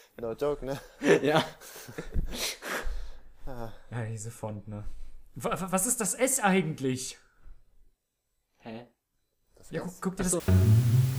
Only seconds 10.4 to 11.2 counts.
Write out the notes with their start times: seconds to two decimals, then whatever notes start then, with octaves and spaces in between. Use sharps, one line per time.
10.48 F#2
10.63 A2
10.77 B2
10.92 C3